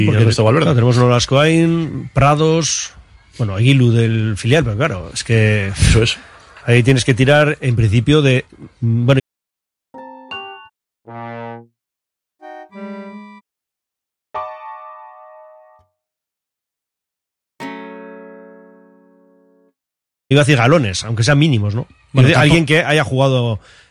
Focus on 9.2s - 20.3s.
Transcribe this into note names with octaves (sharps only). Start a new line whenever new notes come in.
C4 A5 A#5
G4 C#6 F#6 F7
A#2
D#4 F#4 G5
G3 G#3 B5 D6
D#5 F#5 A5 B5 C#6 D6
F#3 A3 C#4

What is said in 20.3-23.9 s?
iba a decir galones, aunque sean mínimos, ¿no? Bueno, De tampoco- alguien que haya jugado